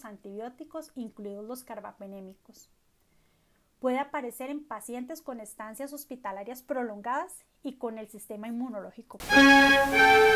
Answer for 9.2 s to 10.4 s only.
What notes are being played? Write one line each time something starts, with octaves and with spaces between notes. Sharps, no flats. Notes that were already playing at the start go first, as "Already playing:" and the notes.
C#4 G#5
A4 G5